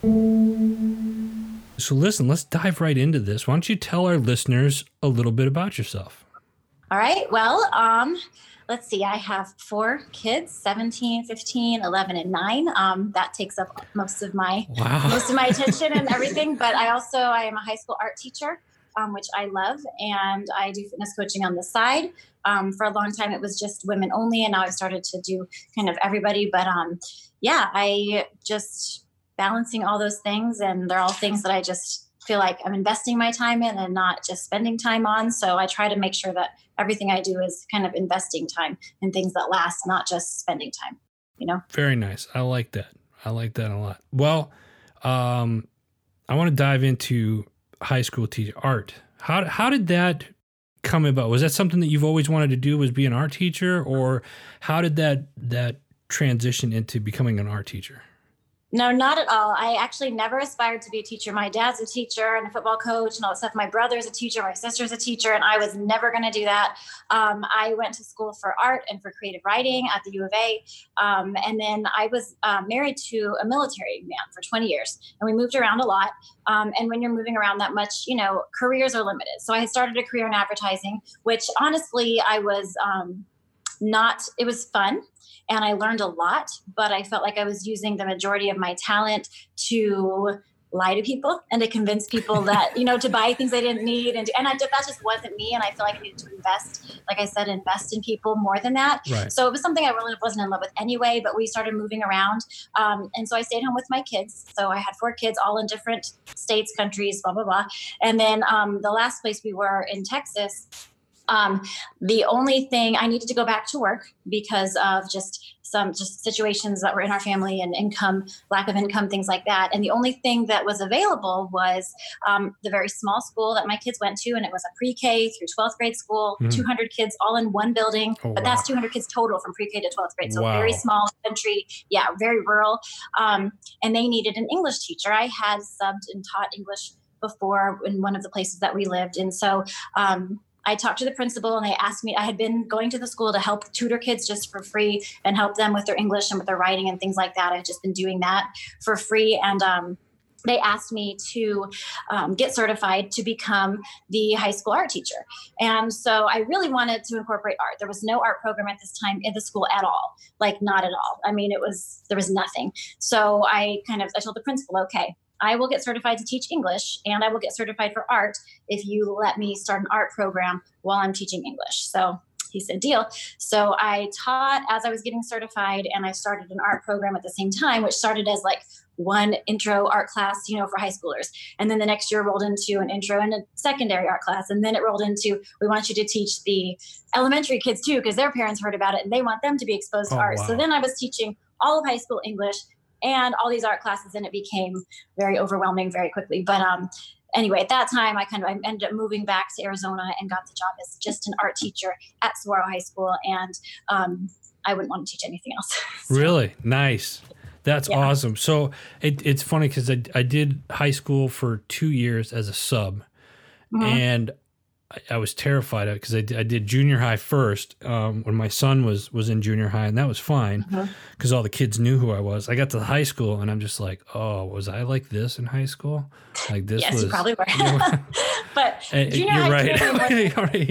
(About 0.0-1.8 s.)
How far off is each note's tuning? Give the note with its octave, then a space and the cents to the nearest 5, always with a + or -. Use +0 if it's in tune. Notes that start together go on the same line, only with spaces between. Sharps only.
A3 +10